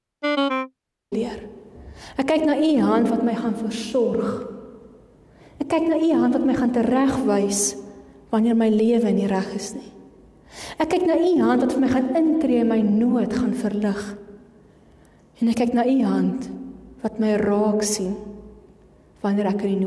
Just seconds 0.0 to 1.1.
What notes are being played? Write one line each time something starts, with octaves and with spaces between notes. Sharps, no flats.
D4
C#4
C4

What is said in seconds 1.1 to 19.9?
leer. Ek kyk na U hand wat my gaan versorg. Ek kyk na U hand wat my gaan teregwys wanneer my lewe nie reg is nie. Ek kyk na U hand wat vir my gaan intree en my nood gaan verlig. En ek kyk na U hand wat my raak sien wanneer ek in die